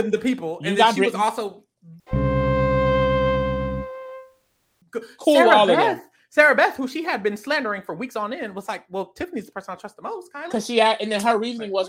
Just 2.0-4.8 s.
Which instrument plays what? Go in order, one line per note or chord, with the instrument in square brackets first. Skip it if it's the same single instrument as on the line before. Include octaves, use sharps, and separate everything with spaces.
[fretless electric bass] C2 C#3 [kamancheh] C5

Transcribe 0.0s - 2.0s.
them the people, and then she was also